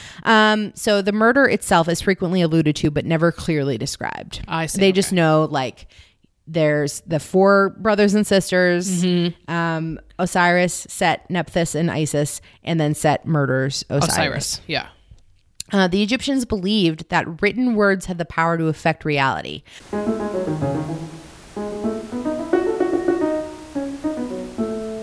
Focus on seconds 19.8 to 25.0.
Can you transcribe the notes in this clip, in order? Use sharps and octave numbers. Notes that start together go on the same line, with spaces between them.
G#3
A3
G#3
F#3
D#3
C#3
D#3
E3
G#3
G#3
A3
B3
D#4
E4
F#4
A4
F#4
F#4
F#4
D#4
C#4
D#4
B3
F#3
A3